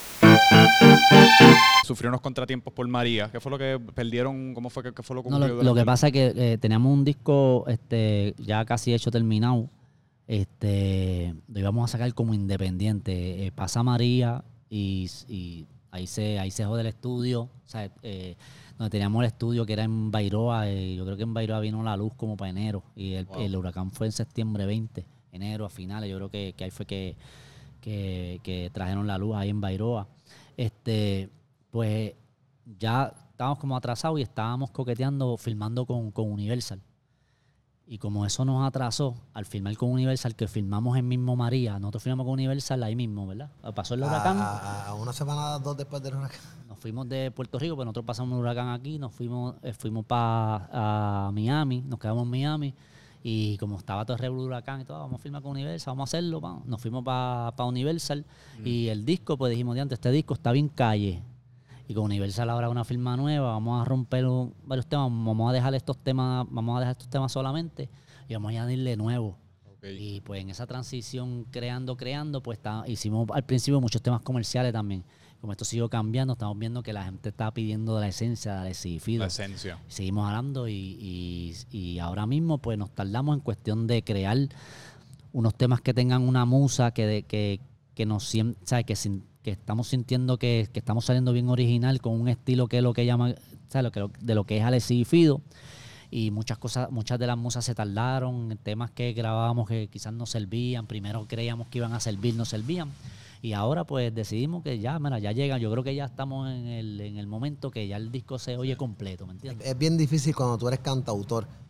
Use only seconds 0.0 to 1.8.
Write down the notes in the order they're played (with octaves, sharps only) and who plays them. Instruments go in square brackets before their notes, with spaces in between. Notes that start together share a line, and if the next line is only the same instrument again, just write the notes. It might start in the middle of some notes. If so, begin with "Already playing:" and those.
[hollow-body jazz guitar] A2 E3 A3 [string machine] G5
[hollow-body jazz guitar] A2 E3 A3
[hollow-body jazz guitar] D3 G3 A#3 [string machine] G5
[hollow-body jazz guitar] D3 G3 A#3 [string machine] A5
[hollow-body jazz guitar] C3 E3 A#3 [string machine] C6